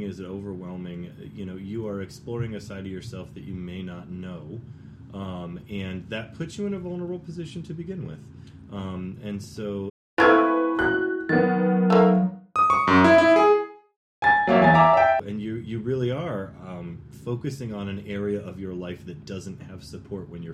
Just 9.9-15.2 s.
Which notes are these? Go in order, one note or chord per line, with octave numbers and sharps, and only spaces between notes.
A3 C4 E4 F4 B4 C#6 G#6
F#4 F#6
D#3 F#3 B3 A6
A3 A#3
D#6
C#6
F#2
E4
E4
G#4
G#5 A6
F#3 A#3 C#5 E5
E2 G#5 A6
E5 G#5 A#5 D6
E5 G5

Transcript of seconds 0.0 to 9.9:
It is overwhelming. You know, you are exploring a side of yourself that you may not know, um, and that puts you in a vulnerable position to begin with. Um, and so,